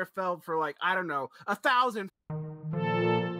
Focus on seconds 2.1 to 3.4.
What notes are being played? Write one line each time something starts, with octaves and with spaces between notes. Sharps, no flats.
D#3
A#2 F3 A4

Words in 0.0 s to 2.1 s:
fell for like I don't know a thousand